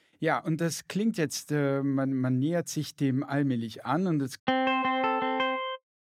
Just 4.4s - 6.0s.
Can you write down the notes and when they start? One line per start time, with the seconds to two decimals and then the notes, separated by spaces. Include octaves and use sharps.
4.48 C4
4.67 C5
4.85 C4
5.04 A4
5.22 C4
5.40 C5